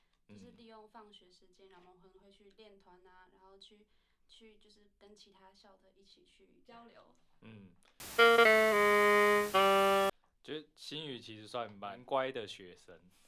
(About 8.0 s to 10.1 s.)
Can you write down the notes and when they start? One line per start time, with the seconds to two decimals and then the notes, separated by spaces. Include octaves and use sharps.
8.18 A#3
8.38 A#3
8.45 A3
8.73 G#3
9.54 G3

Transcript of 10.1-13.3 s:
觉得新宇其实算蛮乖的学生。